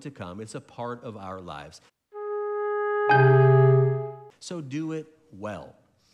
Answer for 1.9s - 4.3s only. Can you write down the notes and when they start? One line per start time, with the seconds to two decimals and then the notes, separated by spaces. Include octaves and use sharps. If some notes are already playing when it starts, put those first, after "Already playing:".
2.14 G#4
3.09 C3 G#5 G6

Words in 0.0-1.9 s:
to come. It's a part of our lives.